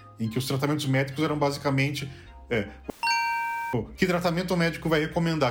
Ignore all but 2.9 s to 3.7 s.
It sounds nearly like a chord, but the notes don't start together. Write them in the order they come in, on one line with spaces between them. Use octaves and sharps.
A#5 G6 D7